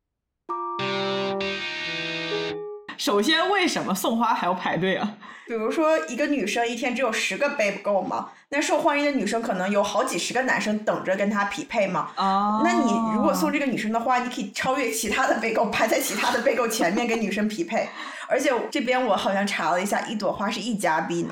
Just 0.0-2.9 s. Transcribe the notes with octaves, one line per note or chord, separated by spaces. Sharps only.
F4 A#5 D6
C3 G3
D#4 G4
E3
G#4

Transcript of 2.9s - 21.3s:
首先，为什么送花还要排队啊？比如说，一个女生一天只有十个杯不够吗？那受欢迎的女生可能有好几十个男生等着跟她匹配嘛。哦。那你如果送这个女生的话，你可以超越其他的备购，排在其他的备购前面跟女生匹配。而且这边我好像查了一下，一朵花是一加币呢。